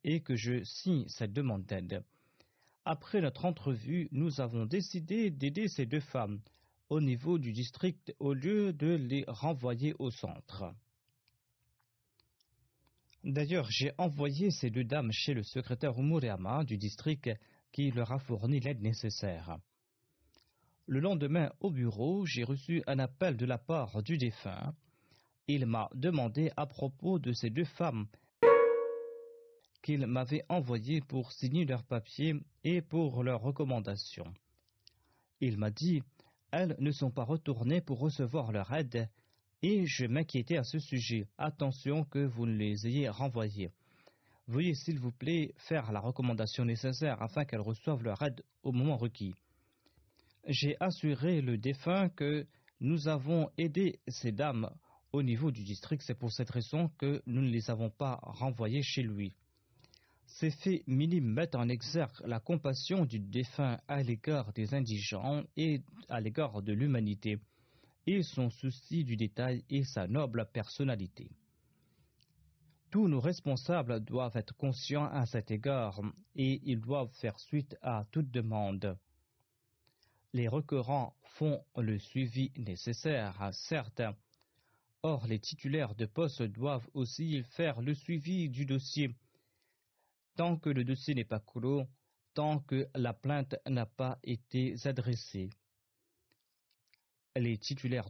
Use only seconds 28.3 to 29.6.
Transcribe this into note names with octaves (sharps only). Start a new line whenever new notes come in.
A#4 B4 C#5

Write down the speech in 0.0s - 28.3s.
et que je signe cette demande d'aide. Après notre entrevue, nous avons décidé d'aider ces deux femmes au niveau du district au lieu de les renvoyer au centre. D'ailleurs, j'ai envoyé ces deux dames chez le secrétaire Umuriyama du district qui leur a fourni l'aide nécessaire. Le lendemain, au bureau, j'ai reçu un appel de la part du défunt. Il m'a demandé à propos de ces deux femmes